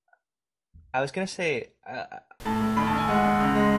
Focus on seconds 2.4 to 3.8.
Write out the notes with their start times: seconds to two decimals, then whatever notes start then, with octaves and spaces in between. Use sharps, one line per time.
2.45 A2 A5
2.61 A2
2.77 D#2 B5
2.87 A5
2.93 D#2 G#5
3.08 G#3 F#5
3.24 D#2
3.40 C#2
3.55 G#3